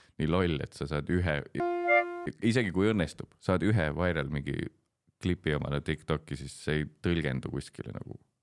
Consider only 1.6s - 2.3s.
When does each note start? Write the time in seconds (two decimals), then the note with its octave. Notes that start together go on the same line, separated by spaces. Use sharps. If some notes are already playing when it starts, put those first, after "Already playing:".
Already playing: F4
1.85 D5 F5